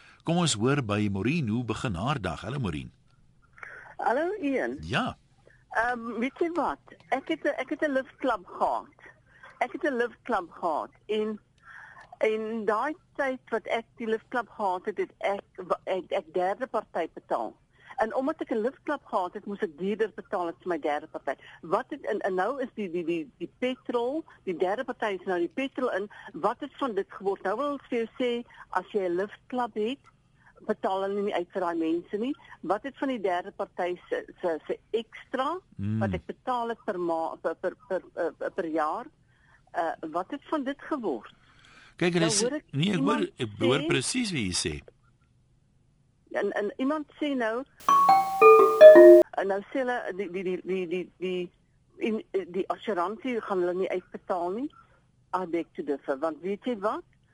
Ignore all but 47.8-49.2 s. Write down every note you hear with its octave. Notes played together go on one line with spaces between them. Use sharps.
C#6
G5
A4
G4
D#5
F4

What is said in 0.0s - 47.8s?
Kom ons hoor by Maureen hoe begin haar dag. Hallo Maureen. Hallo Ian. Ja. Ehm um, weet jy wat? Ek het a, ek het 'n liftklub gehad. Ek het 'n liftklub gehad en en daai tyd wat ek die liftklub gehad het, het ek ek, ek derde party betaal. En omdat ek 'n liftklub gehad het, moes ek duurder betaal as my derde party. Wat het en, en nou is die die die die petrol, die derde party is nou die petrol in. Wat het van dit geword? Nou wil ek vir jou sê as jy 'n liftklub het, betaal hulle nie uit vir daai mense nie. Wat het van die derde party se se se ekstra Mm. wat ek betaal het per ma per per per, per, per jaar? Uh wat het van dit geword? Kyk, hulle Nou ek nee, ek hoor ek hoor presies wie jy sê. En en iemand sê nou,